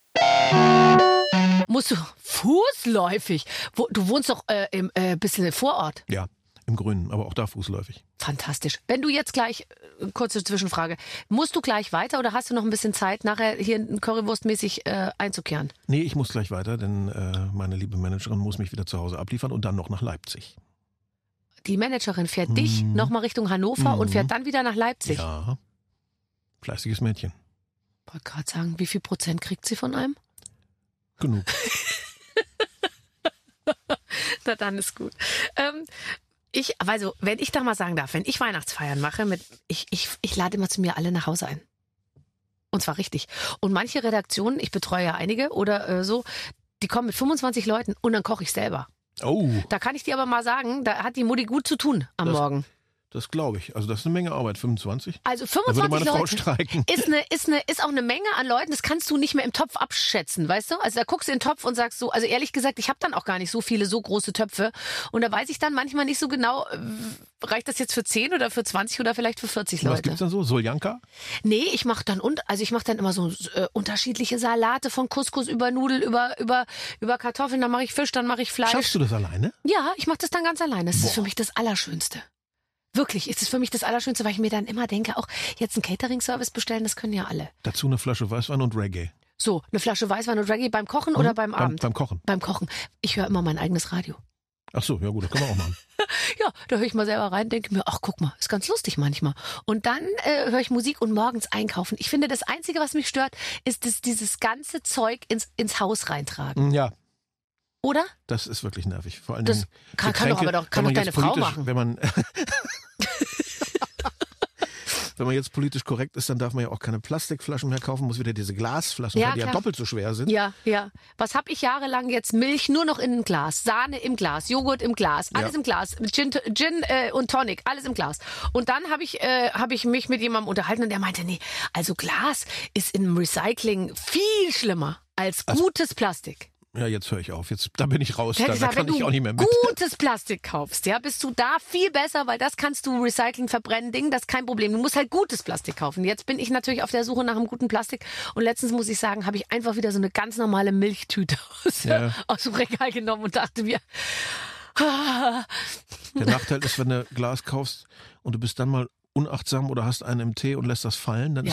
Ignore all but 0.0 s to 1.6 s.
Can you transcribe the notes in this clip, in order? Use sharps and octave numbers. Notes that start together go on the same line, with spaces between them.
E5 F5 G5
D#3 A#3 F#4
D5
F#3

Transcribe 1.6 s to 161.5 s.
du musst du fußläufig. Wo, du wohnst doch äh, im äh, bisschen Vorort. Ja, im Grünen, aber auch da fußläufig. Fantastisch. Wenn du jetzt gleich, äh, kurze Zwischenfrage, musst du gleich weiter oder hast du noch ein bisschen Zeit, nachher hier Currywurstmäßig äh, einzukehren? Nee, ich muss gleich weiter, denn äh, meine liebe Managerin muss mich wieder zu Hause abliefern und dann noch nach Leipzig. Die Managerin fährt dich nochmal Richtung Hannover und Mhm. fährt dann wieder nach Leipzig. Ja. Fleißiges Mädchen. Wollte gerade sagen, wie viel Prozent kriegt sie von einem? Genug. Na, dann ist gut. Ähm, ich, also, wenn ich da mal sagen darf, wenn ich Weihnachtsfeiern mache, mit, ich, ich, ich lade immer zu mir alle nach Hause ein. Und zwar richtig. Und manche Redaktionen, ich betreue ja einige oder äh, so, die kommen mit 25 Leuten und dann koche ich selber. Oh, Da kann ich dir aber mal sagen, da hat die Mutti gut zu tun am Das- Morgen. Das glaube ich. Also das ist eine Menge Arbeit, 25. Also Da würde 25 meine Frau Leute ist eine ist eine ist auch eine Menge an Leuten, das kannst du nicht mehr im Topf abschätzen, weißt du? Also da guckst du in den Topf und sagst so, also ehrlich gesagt, ich habe dann auch gar nicht so viele so große Töpfe und da weiß ich dann manchmal nicht so genau, äh, reicht das jetzt für 10 oder für 20 oder vielleicht für 40 Was Leute. gibt's dann so? Soljanka? Nee, ich mache dann und also ich mache dann immer so äh, unterschiedliche Salate von Couscous über Nudel über über über Kartoffeln, dann mache ich Fisch, dann mache ich Fleisch. Schaffst du das alleine? Ja, ich mache das dann ganz alleine. Das ist Boah. für mich das Allerschönste. Wirklich, ist es für mich das Allerschönste, weil ich mir dann immer denke, auch jetzt einen Catering-Service bestellen, das können ja alle. Dazu eine Flasche Weißwein und Reggae. So, eine Flasche Weißwein und Reggae beim Kochen oder beim Hm? Beim, Abend? beim Kochen. Beim Kochen. Ich höre immer mein eigenes Radio. Ach so, ja gut, das können wir auch machen. Ja, da höre ich mal selber rein, denke mir, ach guck mal, ist ganz lustig manchmal. Und dann äh, höre ich Musik und morgens einkaufen. Ich finde, das Einzige, was mich stört, ist das, dieses ganze Zeug ins, ins Haus reintragen. Ja, Oder? das ist wirklich nervig. Vor allen Das Dingen kann- kann doch Getränke, aber doch- kann doch deine Frau machen. Wenn man, wenn man jetzt politisch korrekt ist, dann darf man ja auch keine Plastikflaschen mehr kaufen, muss wieder diese Glasflaschen, Ja, weil die ja klar. doppelt so schwer sind. Ja, ja. Was habe ich jahrelang jetzt? Milch nur noch in einem Glas, Sahne im Glas, Joghurt im Glas, alles Ja. im Glas, Gin, Gin äh, und Tonic, alles im Glas. Und dann habe ich, äh, hab ich mich mit jemandem unterhalten und der meinte, nee, also Glas ist im Recycling viel schlimmer als gutes Plastik. Ja, jetzt höre ich auf. Jetzt, da bin ich raus. Da, da kann ich auch nicht mehr mit. gutes Plastik kaufst, ja, bist du da viel besser, weil das kannst du recyceln, verbrennen, Ding, das ist kein Problem. Du musst halt gutes Plastik kaufen. Jetzt bin ich natürlich auf der Suche nach einem guten Plastik und letztens muss ich sagen, habe ich einfach wieder so eine ganz normale Milchtüte aus, Ja. aus dem Regal genommen und dachte mir, Der Nachteil ist, wenn du Glas kaufst und du bist dann mal unachtsam oder hast einen im Tee und lässt das fallen, dann Ja.